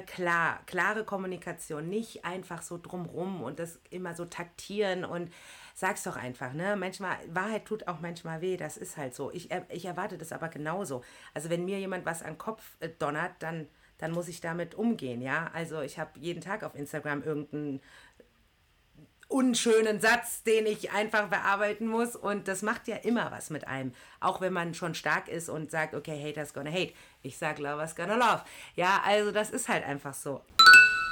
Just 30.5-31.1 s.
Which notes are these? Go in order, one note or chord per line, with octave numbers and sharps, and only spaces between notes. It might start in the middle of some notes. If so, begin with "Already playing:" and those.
E6
F#6
E7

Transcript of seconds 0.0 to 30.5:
Klar, klare Kommunikation, nicht einfach so drumrum und das immer so taktieren und sag's doch einfach, ne? Manchmal, Wahrheit tut auch manchmal weh, das ist halt so. Ich, ich erwarte das aber genauso. Also wenn mir jemand was an den Kopf äh, donnert, dann dann muss ich damit umgehen, ja. Also ich habe jeden Tag auf Instagram irgendeinen unschönen Satz, den ich einfach bearbeiten muss. Und das macht ja immer was mit einem. Auch wenn man schon stark ist und sagt, okay, haters gonna hate. Ich sag lovers gonna love. Ja, also das ist halt einfach so.